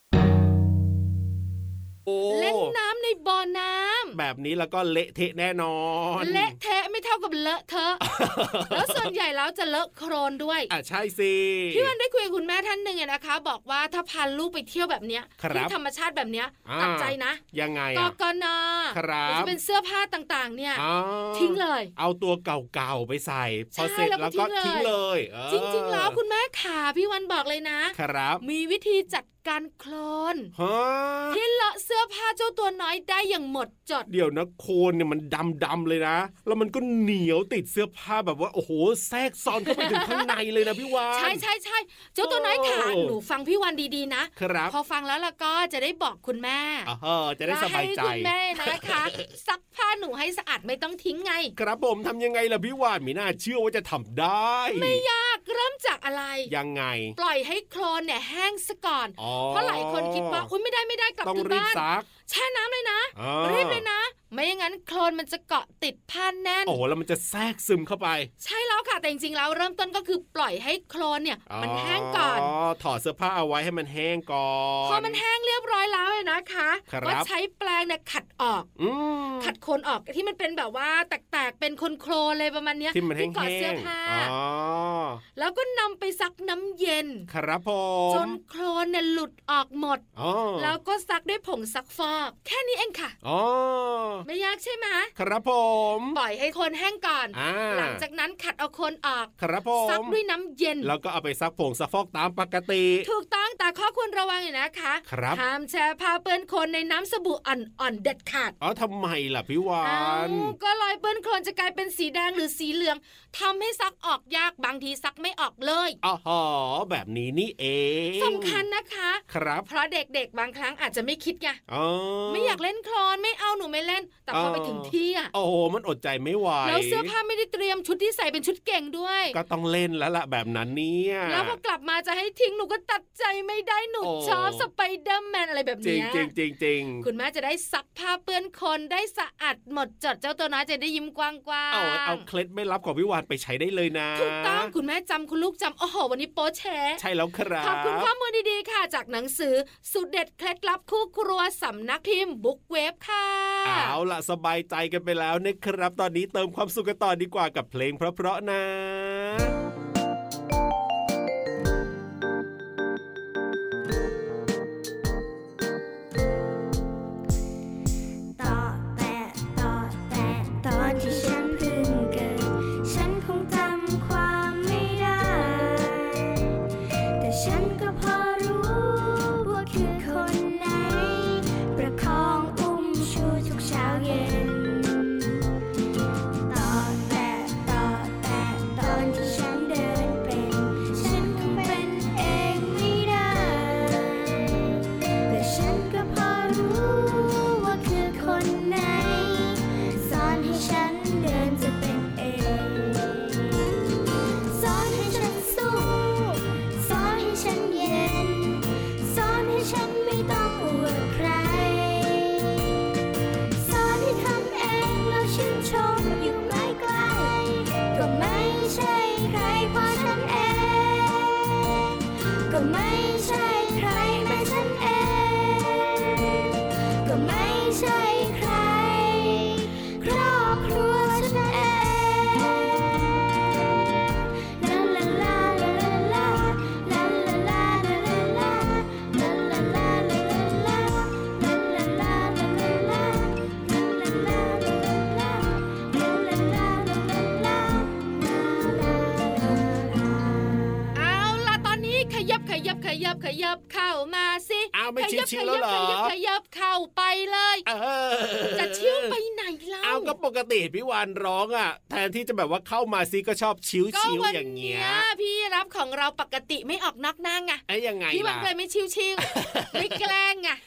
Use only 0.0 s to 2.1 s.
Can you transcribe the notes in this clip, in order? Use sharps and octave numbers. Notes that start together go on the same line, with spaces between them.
F#2 D#3